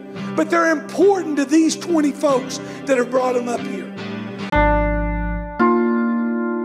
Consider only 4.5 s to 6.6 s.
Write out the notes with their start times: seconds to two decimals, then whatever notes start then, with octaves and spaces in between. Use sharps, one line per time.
4.52 G#1 F3 D4
5.59 A#3 D#4 F4